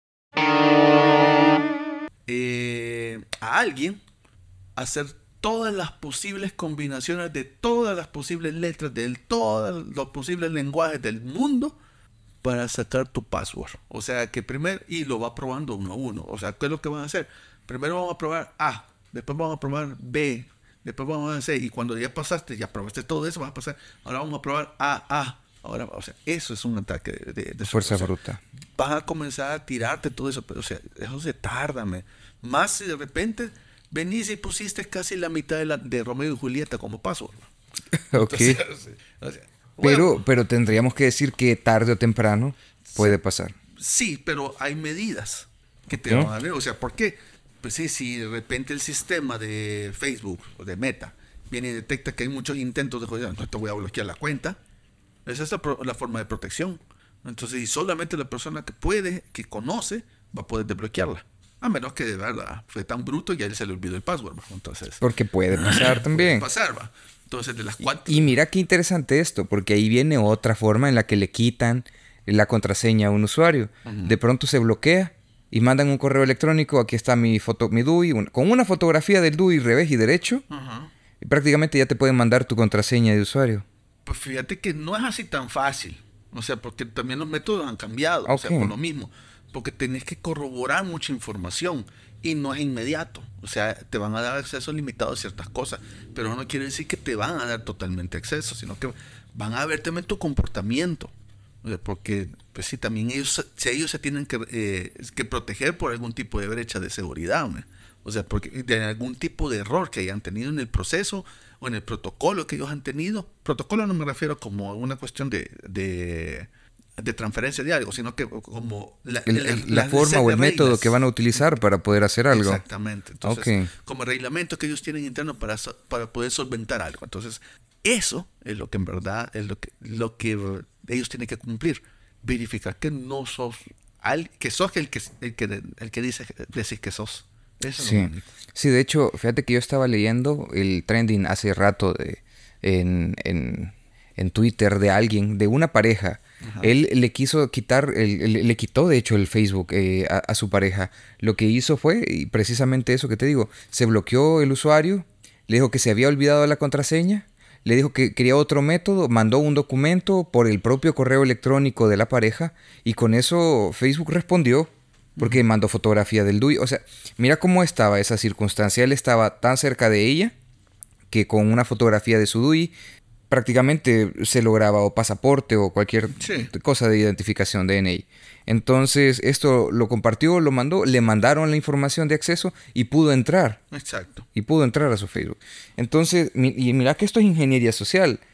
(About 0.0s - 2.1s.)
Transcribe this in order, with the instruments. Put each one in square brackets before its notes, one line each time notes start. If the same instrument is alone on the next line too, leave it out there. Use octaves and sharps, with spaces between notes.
[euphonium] D3 [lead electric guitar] D#3 [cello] D4 D#4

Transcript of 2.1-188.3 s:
eh, a alguien hacer todas las posibles combinaciones de todas las posibles letras de todos los posibles lenguajes del mundo para sacar tu password. O sea que primero, y lo va probando uno a uno. O sea, ¿qué es lo que van a hacer? Primero vamos a probar A, después vamos a probar B, después vamos a C, y cuando ya pasaste, ya probaste todo eso, vas a pasar, ahora vamos a probar A, A. Ahora, o sea, eso es un ataque de, fuerza bruta. Vas a comenzar a tirarte todo eso, pero o sea, eso se tarda, Más si de repente venís y pusiste casi la mitad de, la, de Romeo y Julieta como password. ok. pero, pero tendríamos que decir que tarde o temprano puede pasar. Sí, pero hay medidas que te van a ver. O sea, ¿por qué? Pues sí, si de repente el sistema de Facebook o de Meta viene y detecta que hay muchos intentos de joder, no te voy a bloquear la cuenta esa es la, forma de protección. Entonces, y solamente la persona que puede, que conoce, va a poder desbloquearla. A menos que de verdad fue tan bruto y a él se le olvidó el password. Entonces, porque puede pasar también. Puede pasar, ¿va? Entonces, de las cuatro. Y mira qué interesante esto, porque ahí viene otra forma en la que le quitan la contraseña a un usuario. De pronto se bloquea y mandan un correo electrónico. Aquí está mi foto, mi DUI, con una fotografía del DUI revés y derecho. Y prácticamente ya te pueden mandar tu contraseña de usuario. Pues fíjate que no es así tan fácil. O sea, porque también los métodos han cambiado. O sea, por lo mismo. Porque tenés que corroborar mucha información y no es inmediato. O sea, te van a dar acceso limitado a ciertas cosas. Pero no quiere decir que te van a dar totalmente acceso, sino que van a ver también tu comportamiento. porque, pues sí, también ellos, si ellos se tienen que, eh, que proteger por algún tipo de brecha de seguridad. O sea, porque de algún tipo de error que hayan tenido en el proceso o en el protocolo que ellos han tenido. Protocolo no me refiero como una cuestión de, de, transferencia de algo, sino que como la, forma o el método que van a utilizar para poder hacer algo. Exactamente. Entonces, como reglamento que ellos tienen interno para, para poder solventar algo. Entonces, eso es lo que en verdad es lo que, lo que ellos tienen que cumplir. Verificar que no sos, al, que sos el que, el que, el que dice, decís que sos sí. sí, de hecho, fíjate que yo estaba leyendo el trending hace rato de, en, en, Twitter de alguien, de una pareja. Él le quiso quitar, le quitó de hecho el Facebook eh, a, su pareja. Lo que hizo fue precisamente eso que te digo. Se bloqueó el usuario, le dijo que se había olvidado la contraseña, le dijo que quería otro método, mandó un documento por el propio correo electrónico de la pareja y con eso Facebook respondió porque mandó fotografía del DUI. O sea, mira cómo estaba esa circunstancia. Él estaba tan cerca de ella que con una fotografía de su DUI prácticamente se lograba o pasaporte o cualquier cosa de identificación DNI. Entonces, esto lo compartió, lo mandó, le mandaron la información de acceso y pudo entrar. Exacto. Y pudo entrar a su Facebook. Entonces, y mira que esto es ingeniería social.